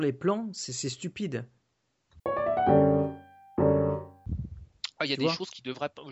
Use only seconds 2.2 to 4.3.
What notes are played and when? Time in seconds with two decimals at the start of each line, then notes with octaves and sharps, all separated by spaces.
2.26 C#5
2.37 D5
2.46 E5
2.57 F#5
2.66 F#2 D3 G3 C#4 G5
3.58 F#2 D3 G3 C#4